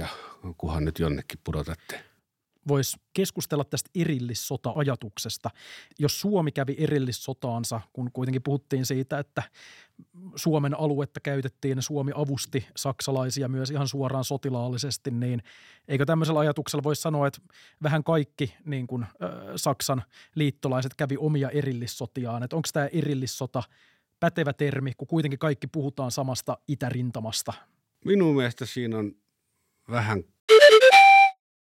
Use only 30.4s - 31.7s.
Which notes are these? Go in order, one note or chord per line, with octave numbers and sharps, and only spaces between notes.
A4
D5
A4
C5
G5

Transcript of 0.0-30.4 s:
ja kuhan nyt jonnekin pudotatte voisi keskustella tästä erillissota-ajatuksesta. Jos Suomi kävi erillissotaansa, kun kuitenkin puhuttiin siitä, että Suomen aluetta käytettiin Suomi avusti saksalaisia myös ihan suoraan sotilaallisesti, niin eikö tämmöisellä ajatuksella voisi sanoa, että vähän kaikki niin kuin, äh, Saksan liittolaiset kävi omia erillissotiaan. Että onko tämä erillissota pätevä termi, kun kuitenkin kaikki puhutaan samasta itärintamasta? Minun mielestä siinä on vähän